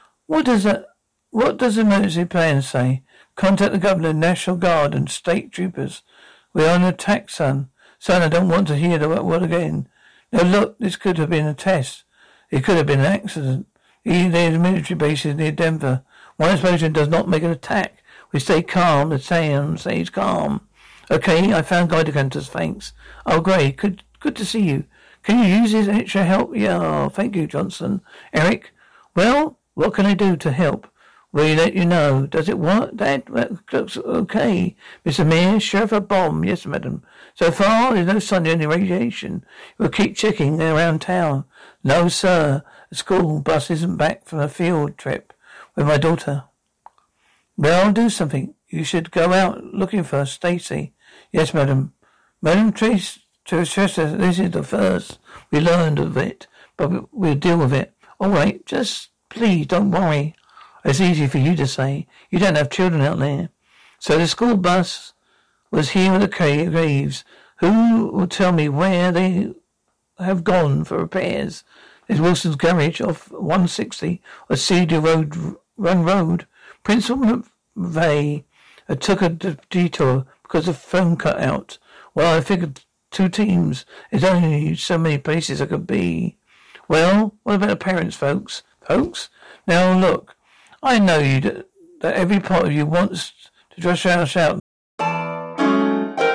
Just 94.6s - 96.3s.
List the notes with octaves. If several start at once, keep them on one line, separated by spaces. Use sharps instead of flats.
E2 D5 A5
F#3 G#3 A3 C#4 D#4
A#4 C5 D#5 G5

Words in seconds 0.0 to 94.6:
What does that, what does the emergency plan say? Contact the governor, National Guard, and state troopers. We're on attack, son. Son, I don't want to hear the word again. Now look, this could have been a test. It could have been an accident. Even There's a military bases near Denver. One explosion does not make an attack. We stay calm. The town stays calm. Okay, I found Geiger counters, thanks. Oh, great. Good, good to see you. Can you use this extra help? Yeah, thank you, Johnston. Eric? Well, what can I do to help? Will let you know? Does it work, That looks okay. Mr. Mayor, Sheriff a bomb. Yes, madam. So far, there's no sign of any radiation. We'll keep checking around town. No, sir. The school bus isn't back from a field trip with my daughter. Well, do something. You should go out looking for Stacy. Yes, madam. Madam Trace, Chester, this is the first we learned of it, but we'll deal with it. All right, just please don't worry. It's easy for you to say. You don't have children out there. So the school bus was here with the graves. Who will tell me where they have gone for repairs? There's Wilson's garage off 160 or Cedar Road, Run Road. Principal McVeigh uh, I took a detour because the phone cut out. Well, I figured two teams. There's only so many places I could be. Well, what about the parents, folks? Folks? Now look, I know you that every part of you wants to just rush out